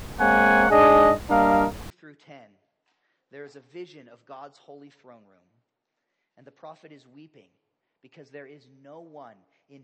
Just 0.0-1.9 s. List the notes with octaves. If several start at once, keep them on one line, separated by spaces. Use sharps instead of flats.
G#3 A#3 C4 C#5 F#5 G#5
G#2 D4 G#4 D#5
G3 A#3 D4 A#4 D#5 F5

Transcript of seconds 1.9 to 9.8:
through 10, there is a vision of God's holy throne room. And the prophet is weeping because there is no one in